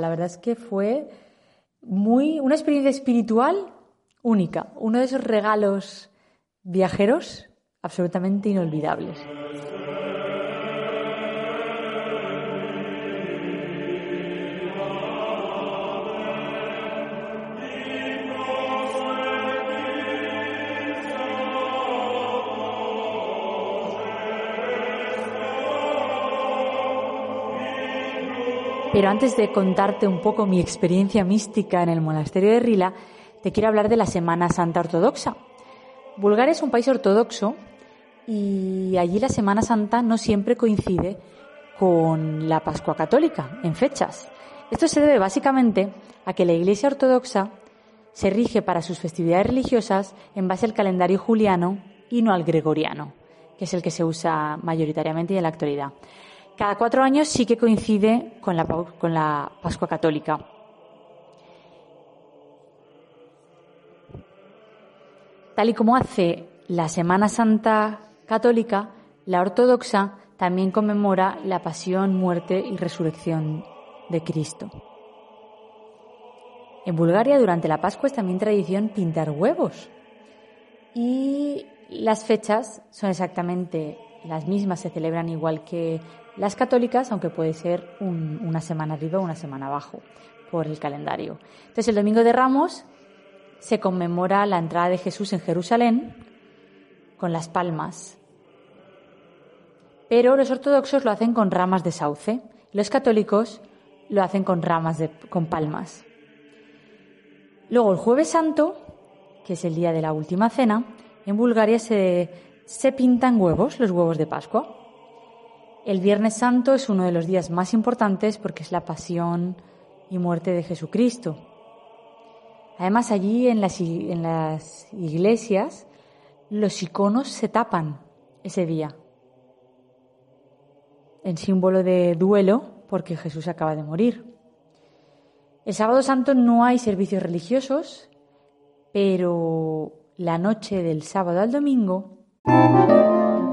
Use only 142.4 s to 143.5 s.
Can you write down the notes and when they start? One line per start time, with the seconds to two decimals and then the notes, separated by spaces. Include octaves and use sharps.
142.47 B2 C4 D#4 E4 A5
142.72 F#3 F4 G4
142.88 A3 C4 D5 D#5
143.07 F4
143.35 F#3